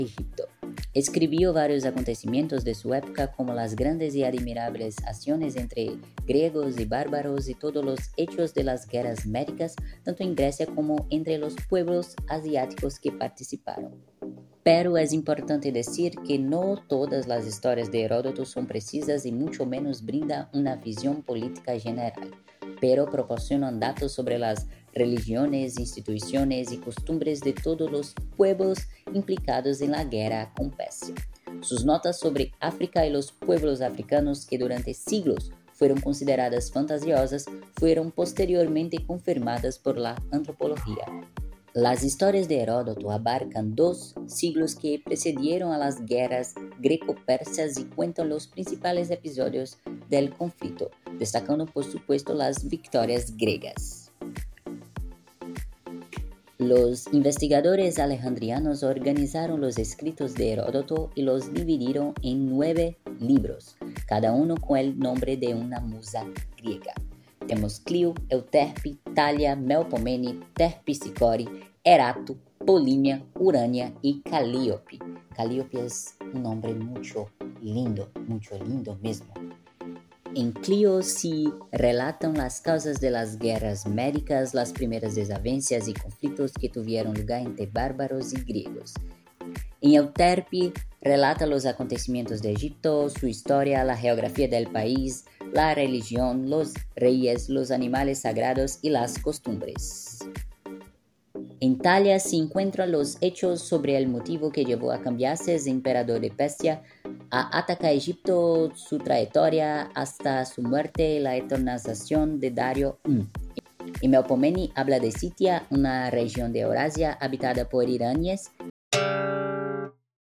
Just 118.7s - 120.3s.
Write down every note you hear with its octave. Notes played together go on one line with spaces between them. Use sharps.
C#3 G3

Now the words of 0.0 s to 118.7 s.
Egipto. Escribió varios acontecimientos de su época como las grandes y admirables acciones entre griegos y bárbaros y todos los hechos de las guerras médicas, tanto en Grecia como entre los pueblos asiáticos que participaron. Pero es importante decir que no todas las historias de Heródoto son precisas y mucho menos brinda una visión política general, pero proporcionan datos sobre las religiones, instituciones y costumbres de todos los pueblos implicados en la guerra con Persia. Sus notas sobre África y los pueblos africanos que durante siglos fueron consideradas fantasiosas fueron posteriormente confirmadas por la antropología. Las historias de Heródoto abarcan dos siglos que precedieron a las guerras greco-persas y cuentan los principales episodios del conflicto, destacando por supuesto las victorias griegas. Los investigadores alejandrianos organizaron los escritos de Heródoto y los dividieron en nueve libros, cada uno con el nombre de una musa griega. Temos Clio, Euterpe, Talia, Melpomene, Terpsicore, Erato, Polímia, Urania y Calíope. Calíope es un nombre mucho lindo, mucho lindo mismo. En Clio se relatan las causas de las guerras médicas, las primeras desavencias y conflictos que tuvieron lugar entre bárbaros y griegos. En Euterpe relata los acontecimientos de Egipto, su historia, la geografía del país, la religión, los reyes, los animales sagrados y las costumbres. En Talia se encuentran los hechos sobre el motivo que llevó a Cambiases, emperador de Persia, a atacar Egipto, su trayectoria hasta su muerte y la eternización de Dario I. Y Melpomene habla de Sitia, una región de Eurasia habitada por iraníes,